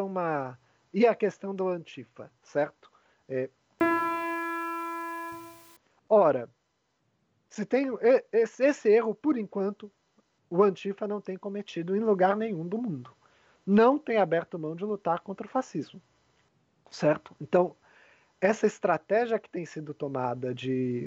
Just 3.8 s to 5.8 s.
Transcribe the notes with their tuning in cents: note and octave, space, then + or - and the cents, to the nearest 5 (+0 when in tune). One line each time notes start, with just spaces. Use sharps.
E4 +25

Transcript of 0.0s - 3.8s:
uma. E a questão do Antifa, certo? É,